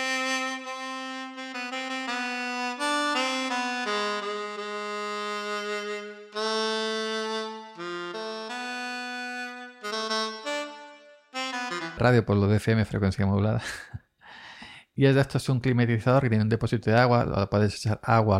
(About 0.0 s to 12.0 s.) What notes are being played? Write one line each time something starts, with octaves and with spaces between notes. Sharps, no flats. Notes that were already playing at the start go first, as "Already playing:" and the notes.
Already playing: C4
C4
C4
B3
C4
C4
B3
D4
C4
B3
G#3
G#3
G#3
A3
F3
A3
B3
G#3
A3
A3
D4
C4
B3
F3
E3